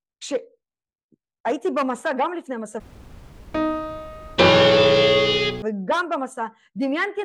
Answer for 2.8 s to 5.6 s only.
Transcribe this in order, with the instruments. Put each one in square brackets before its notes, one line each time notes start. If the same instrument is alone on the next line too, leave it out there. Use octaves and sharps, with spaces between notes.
[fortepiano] D#4
[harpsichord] B1 [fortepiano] G2 E3 [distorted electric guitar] G#4 B5 [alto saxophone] C#5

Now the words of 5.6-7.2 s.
וגם במסע, דמיינתי